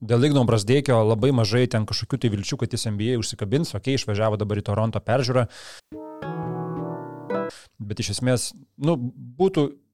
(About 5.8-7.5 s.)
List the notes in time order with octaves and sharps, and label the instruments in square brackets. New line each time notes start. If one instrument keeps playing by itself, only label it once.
[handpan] D#4 A4
[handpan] D#3 F#4 [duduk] E3 [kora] C#4
[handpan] B2 F#4
D4 E4 A#4
[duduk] G3 [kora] E4 B4